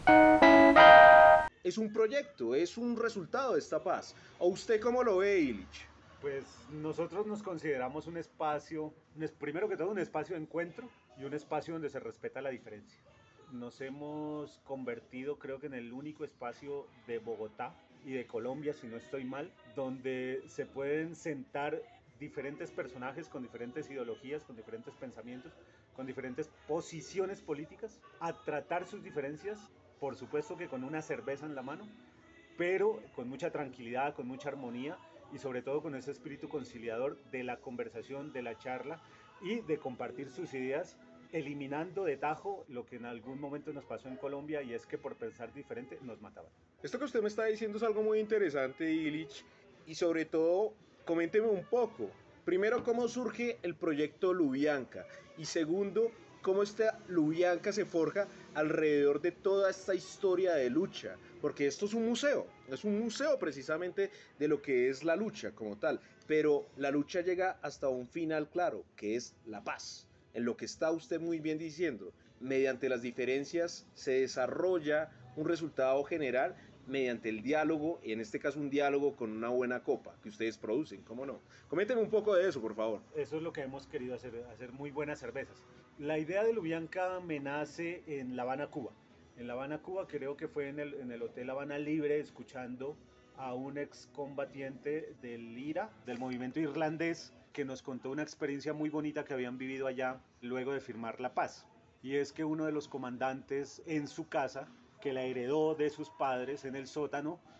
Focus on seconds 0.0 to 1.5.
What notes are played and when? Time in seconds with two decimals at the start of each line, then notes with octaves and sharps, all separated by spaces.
0.07 D#4 F#5
0.42 C#4 E4 B6
0.76 D#5 F5 G5 A#5 B5 G6